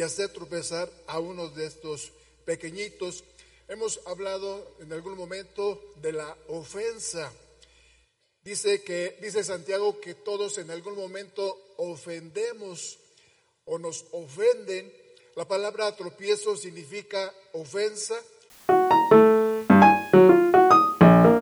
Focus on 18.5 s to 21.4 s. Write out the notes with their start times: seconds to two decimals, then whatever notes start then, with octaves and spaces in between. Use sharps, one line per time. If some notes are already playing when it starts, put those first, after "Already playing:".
18.69 F#4
18.91 A#5
19.11 A3
19.70 G2
19.82 G#5
20.13 F#3
20.29 F4
20.54 F#4
20.71 D#6
21.01 A#1
21.25 A#3